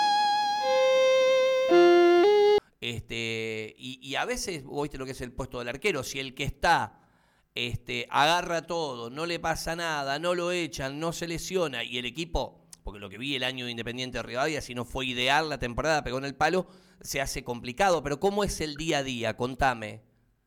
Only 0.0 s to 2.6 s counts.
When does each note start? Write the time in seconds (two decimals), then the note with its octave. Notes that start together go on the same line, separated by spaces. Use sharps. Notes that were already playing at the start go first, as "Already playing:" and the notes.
Already playing: G#5
0.65 C5
1.70 F4
2.24 G#4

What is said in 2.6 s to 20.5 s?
Este, y, a veces, viste lo que es el puesto del arquero, si el que está este, agarra todo, no le pasa nada, no lo echan, no se lesiona y el equipo, porque lo que vi el año de Independiente de Rivadavia, si no fue ideal la temporada, pegó en el palo, se hace complicado. Pero ¿cómo es el día a día? Contame.